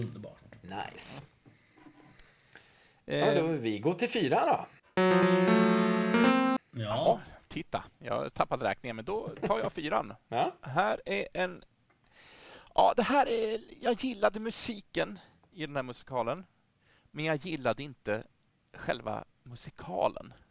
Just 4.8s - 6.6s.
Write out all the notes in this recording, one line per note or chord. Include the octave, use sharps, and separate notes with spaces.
F#3
F3
F#3
A3
A#3
C4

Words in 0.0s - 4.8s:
Underbart. Nice. Eh, Ja, då, vi går till fyra då.